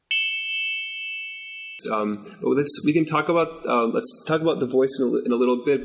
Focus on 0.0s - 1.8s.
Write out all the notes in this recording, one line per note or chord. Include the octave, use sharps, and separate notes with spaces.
C#7 E7 F#7 G7